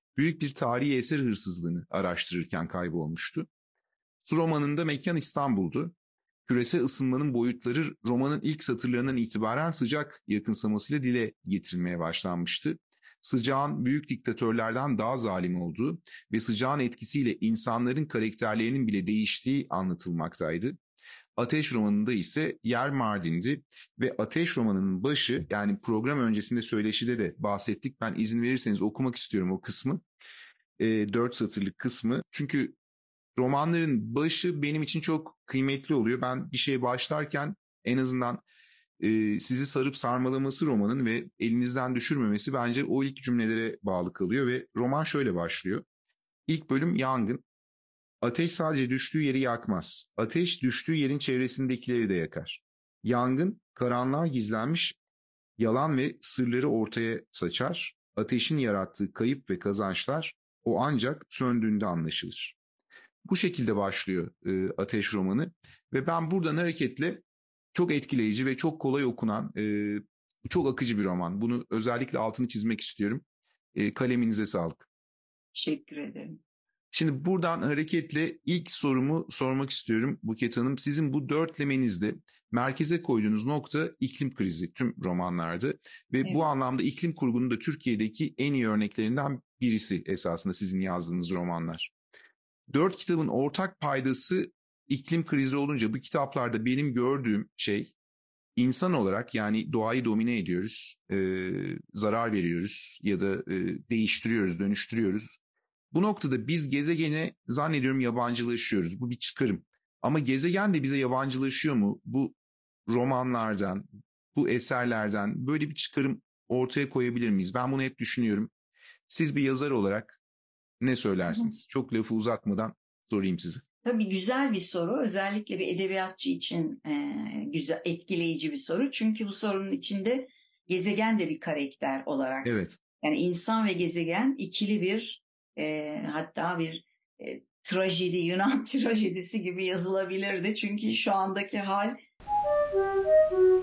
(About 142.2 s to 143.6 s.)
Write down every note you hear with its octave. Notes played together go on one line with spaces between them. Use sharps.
G#5
D5
G4
D#5
F#4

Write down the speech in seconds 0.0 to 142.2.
büyük bir tarihi eser hırsızlığını araştırırken kaybolmuştu. Su romanında mekan İstanbul'du. Küresel ısınmanın boyutları romanın ilk satırlarından itibaren sıcak yakınsamasıyla dile getirilmeye başlanmıştı. Sıcağın büyük diktatörlerden daha zalim olduğu ve sıcağın etkisiyle insanların karakterlerinin bile değiştiği anlatılmaktaydı. Ateş romanında ise yer Mardin'di ve Ateş romanının başı yani program öncesinde söyleşide de bahsettik. Ben izin verirseniz okumak istiyorum o kısmı. E, dört satırlık kısmı. Çünkü romanların başı benim için çok kıymetli oluyor. Ben bir şeye başlarken en azından e, sizi sarıp sarmalaması romanın ve elinizden düşürmemesi bence o ilk cümlelere bağlı kalıyor ve roman şöyle başlıyor. İlk bölüm yangın. Ateş sadece düştüğü yeri yakmaz. Ateş düştüğü yerin çevresindekileri de yakar. Yangın karanlığa gizlenmiş yalan ve sırları ortaya saçar. Ateşin yarattığı kayıp ve kazançlar o ancak söndüğünde anlaşılır. Bu şekilde başlıyor e, Ateş romanı ve ben buradan hareketle çok etkileyici ve çok kolay okunan, e, çok akıcı bir roman. Bunu özellikle altını çizmek istiyorum. E, kaleminize sağlık. Teşekkür ederim. Şimdi buradan hareketle ilk sorumu sormak istiyorum Buket Hanım. Sizin bu dörtlemenizde merkeze koyduğunuz nokta iklim krizi tüm romanlarda ve evet. bu anlamda iklim kurgunun da Türkiye'deki en iyi örneklerinden birisi esasında sizin yazdığınız romanlar. Dört kitabın ortak paydası iklim krizi olunca bu kitaplarda benim gördüğüm şey insan olarak yani doğayı domine ediyoruz, e, zarar veriyoruz ya da e, değiştiriyoruz, dönüştürüyoruz bu noktada biz gezegene zannediyorum yabancılaşıyoruz. Bu bir çıkarım. Ama gezegen de bize yabancılaşıyor mu? Bu romanlardan, bu eserlerden böyle bir çıkarım ortaya koyabilir miyiz? Ben bunu hep düşünüyorum. Siz bir yazar olarak ne söylersiniz? Çok lafı uzatmadan sorayım size. Tabii güzel bir soru. Özellikle bir edebiyatçı için e, güzel, etkileyici bir soru. Çünkü bu sorunun içinde gezegen de bir karakter olarak. Evet. Yani insan ve gezegen ikili bir e, hatta bir e, trajedi, Yunan trajedisi gibi yazılabilirdi. Çünkü şu andaki hal